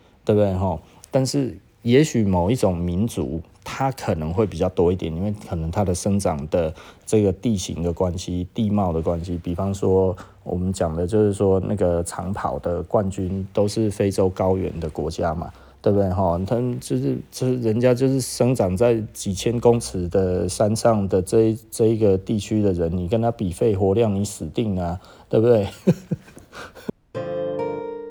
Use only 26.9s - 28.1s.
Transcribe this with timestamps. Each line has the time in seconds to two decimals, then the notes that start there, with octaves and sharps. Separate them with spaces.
27.15 G2 D3 F3 C5
27.59 A#4